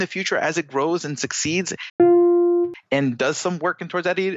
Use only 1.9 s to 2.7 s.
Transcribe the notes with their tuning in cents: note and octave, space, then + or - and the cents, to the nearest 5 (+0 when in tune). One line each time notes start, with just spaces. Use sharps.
F4 -5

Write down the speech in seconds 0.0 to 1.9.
the future, as it grows and succeeds